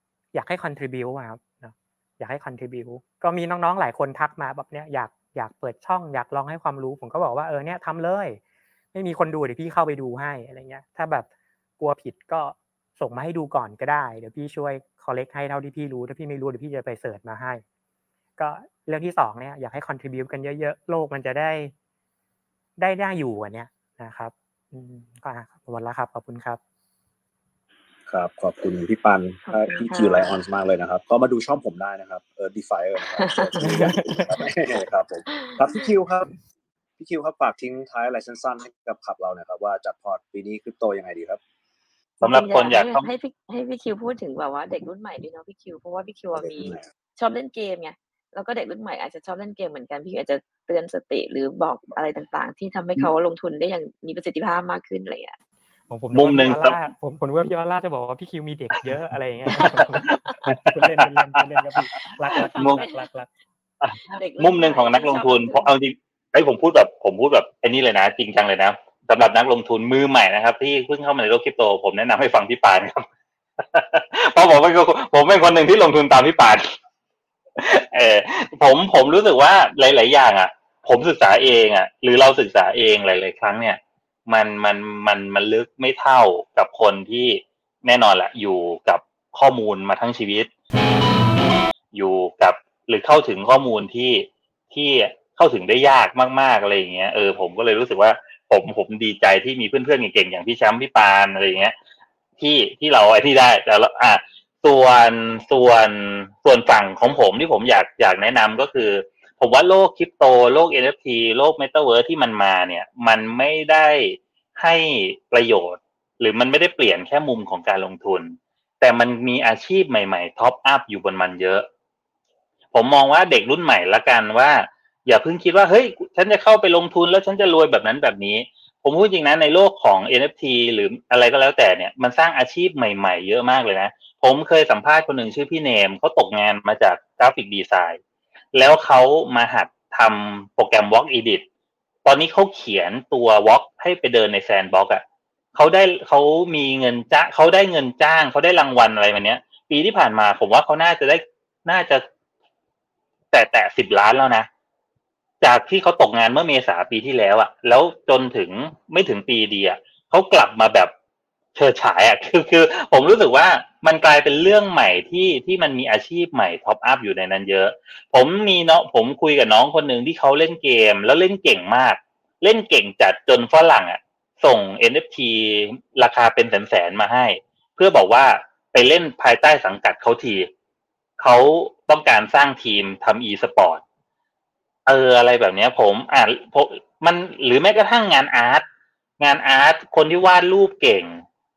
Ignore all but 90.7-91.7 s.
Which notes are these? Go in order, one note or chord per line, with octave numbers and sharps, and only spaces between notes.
B2 G#3 C4 A4 F#5 G#5
B1 F#2 A3 B3 B5
A#2 E4
F#3 B3 C4 E4 F4 G#4
E4 E5 F#5 C6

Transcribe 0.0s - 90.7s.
อยากให้ contribu อะครับ อยากให้ contribu ก็มีน้องๆหลายคนทักมาแบบเนี้ยอยากอยากเปิดช่องอยากลองให้ความรู้ ผมก็บอกว่าเออเนี่ยทำเลยไม่มีคนดูเดี๋ยวพี่เข้าไปดูให้อะไรเงี้ย ถ้าแบบกลัวผิดก็ ส่งมาให้ดูก่อนก็ได้ เดี๋ยวพี่ช่วย correct ให้เท่าที่พี่รู้ถ้าพี่ไม่รู้เดี๋ยวพี่จะไป search มาให้ ก็ เรื่องที่สองเนี่ยอยากให้ contribute กันเยอะๆ โลกมันจะได้ ได้ได้อยู่อันเนี้ยนะครับอืมก็หมดแล้วครับขอบคุณครับ ครับขอบคุณพี่ปันขอบคุณพี่ค่ะคิวไลออนมากเลยนะครับ ก็มาดูช่องผมได้นะครับเออ DeFi เออนะครับ ครับผมครับพี่คิวครับพี่คิวครับฝากทิ้งท้ายอะไรสั้นๆให้กับคลับเราหน่อยนะครับ ว่าจัดพอร์ตปีนี้คริปโตยังไงดีครับสำหรับคนอยากให้เข้าให้พี่ให้พี่คิวพูดถึงแบบว่าเด็กรุ่นใหม่ด้วยเนาะพี่คิวเพราะว่าพี่คิวอะมีชอบเล่นเกมไงแล้วก็เด็กรุ่นใหม่อาจจะชอบเล่นเกมเหมือนกันพี่คิวอาจจะเตือนสติหรือบอกอะไรต่างๆ ที่ทำให้เขาลงทุนได้อย่างมีประสิทธิภาพมากขึ้นอะไรอย่างเงี้ยผมผมมุมหนึ่งว่าพี่ออร่าผมผมว่าพี่ออร่าจะบอกว่าพี่คิวมีเด็กเยอะอะไรอย่างเงี้ยคุณเล่นคุณเล่นคุณเล่นครับพี่รักรักมุมรักรักรักเด็กรุ่มุมหนึ่งของนักลงทุนชอบเอาจริงไอ้ยผมพูดแบบผมพูดแบบไอ้นี่เลยนะ จริงจังเลยนะสำหรับนักลงทุนมือใหม่นะครับ ที่เพิ่งเข้ามาในโลกคริปโต ผมแนะนำให้ฟังพี่ปานครับเพราะผมเป็นคนผมเป็นคนหนึ่งที่ลงทุนตามพี่ปานเออผมผมรู้สึกว่าหลาย ๆ อย่าง อะผมศึกษาเองอะ หรือเราศึกษาเองหลาย ๆ ครั้งเนี่ยมันมันมันมันลึกไม่เท่ากับคนที่แน่นอนแหละอยู่กับข้อมูลมาทั้งชีวิต